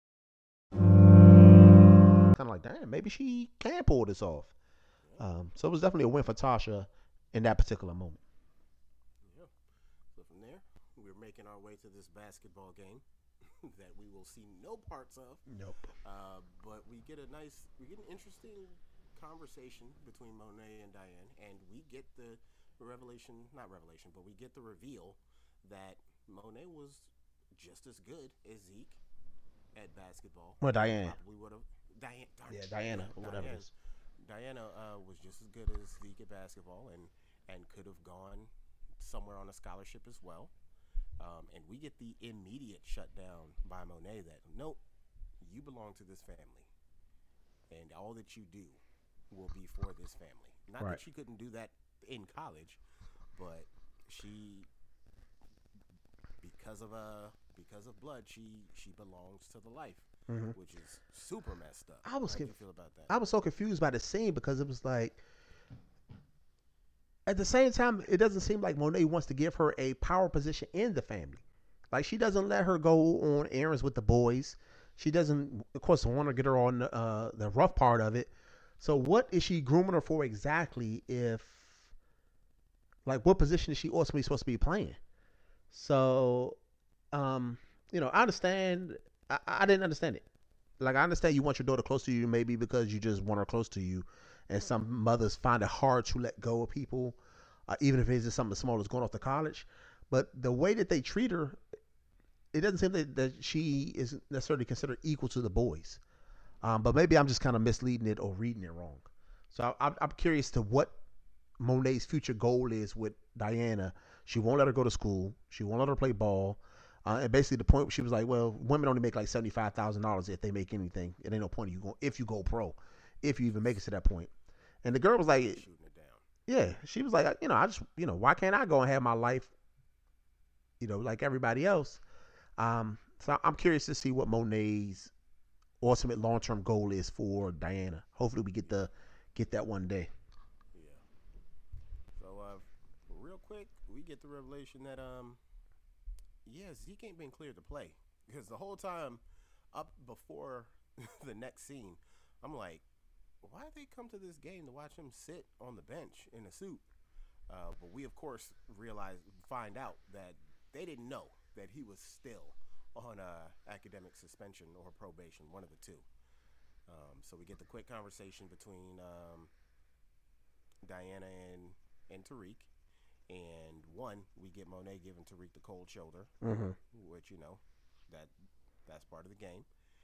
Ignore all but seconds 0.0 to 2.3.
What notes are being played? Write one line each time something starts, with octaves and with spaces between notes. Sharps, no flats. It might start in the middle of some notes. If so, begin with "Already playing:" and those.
G2 F3